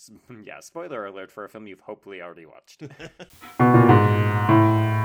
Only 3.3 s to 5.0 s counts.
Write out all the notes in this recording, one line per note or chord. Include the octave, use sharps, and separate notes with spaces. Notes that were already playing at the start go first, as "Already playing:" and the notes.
B2
A#2
G#2
A2